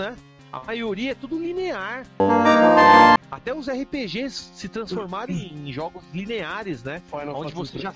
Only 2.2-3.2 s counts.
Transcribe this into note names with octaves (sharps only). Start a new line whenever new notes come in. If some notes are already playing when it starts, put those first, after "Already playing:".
Already playing: G2
A#3
D#4 A#5 D6
F3
G2 A5 C6
A#3